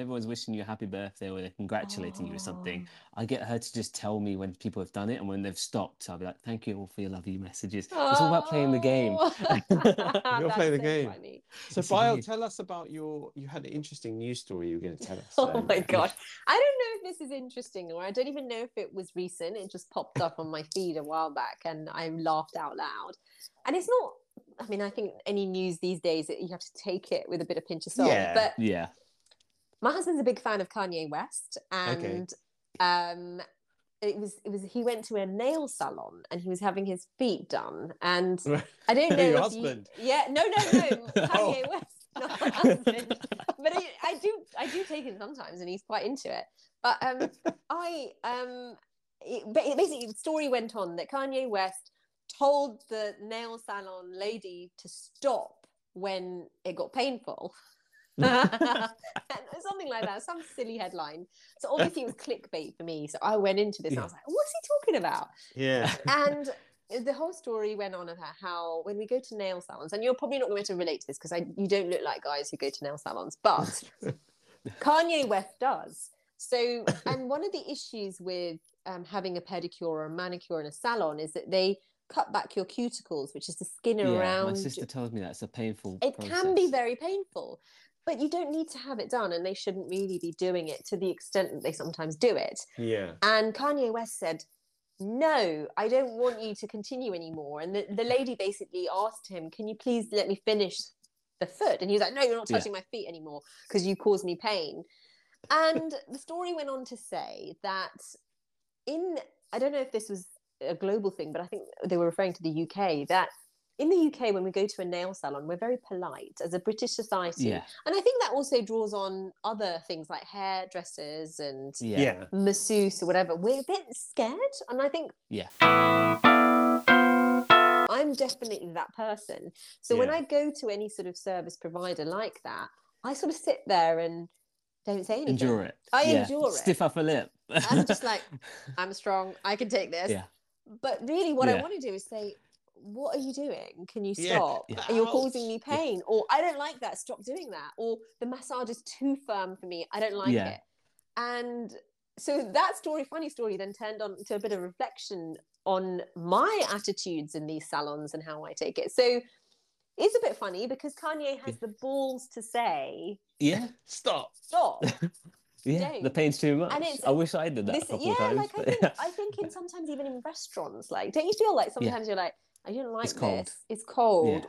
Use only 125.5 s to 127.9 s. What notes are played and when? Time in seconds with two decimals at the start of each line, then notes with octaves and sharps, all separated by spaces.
125.62 A2 E3 B3 E4
126.24 B3 E4 A4 D5 F5
126.88 B3 F4 C5
127.50 B3 F4 A4 E5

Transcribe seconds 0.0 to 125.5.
everyone's wishing you a happy birthday or they're congratulating you or something, I get her to just tell me when people have done it, and when they've stopped, I'll be like thank you all for your love you messages. It's all about playing the game. you'll play the game. Funny. So, It's Bio, tell us about your. You had an interesting news story you were going to tell us. Oh um, my god. I don't know if this is interesting or I don't even know if it was recent. It just popped up on my feed a while back and I laughed out loud. And it's not I mean, I think any news these days you have to take it with a bit of pinch of salt. Yeah. But Yeah, my husband's a big fan of Kanye West and um it was it was he went to a nail salon and he was having his feet done and I don't know Your husband? You, yeah no no no Oh. Kanye West not my husband but I, I do I do take him sometimes and he's quite into it but um I um it basically the story went on that Kanye West told the nail salon lady to stop when it got painful something like that, some silly headline. So obviously it was clickbait for me. So I went into this and I was like, what's he talking about? Yeah. And the whole story went on about how when we go to nail salons, and you're probably not going to relate to this because you don't look like guys who go to nail salons, but Kanye West does. So, and one of the issues with um, having a pedicure or a manicure in a salon is that they cut back your cuticles, which is the skin yeah. around. My sister tells me that it's a painful. It can be very painful, but you don't need to have it done, and they shouldn't really be doing it to the extent that they sometimes do it. Yeah. And Kanye West said, No, I don't want you to continue anymore. And the, the lady basically asked him, Can you please let me finish the foot? And he was like, No, you're not Yeah. touching my feet anymore because you caused me pain. And the story went on to say that in, I don't know if this was a global thing, but I think they were referring to the UK, that in the UK, when we go to a nail salon, we're very polite as a British society. Yeah, And I think that also draws on other things like hairdressers and yeah, Yeah. masseuse or whatever, we're a bit scared. And I think yeah.